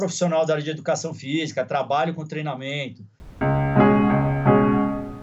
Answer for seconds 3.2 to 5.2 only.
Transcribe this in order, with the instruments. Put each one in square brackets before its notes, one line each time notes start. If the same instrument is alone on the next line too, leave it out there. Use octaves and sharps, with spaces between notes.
[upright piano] C#2
B2 G#3 C#4 G#4
C#2
B2 G#3 C#4 G#4